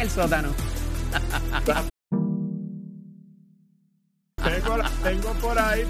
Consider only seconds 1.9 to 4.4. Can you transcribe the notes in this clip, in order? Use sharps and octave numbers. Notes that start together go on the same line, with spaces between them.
D#3 E3 G3 A#3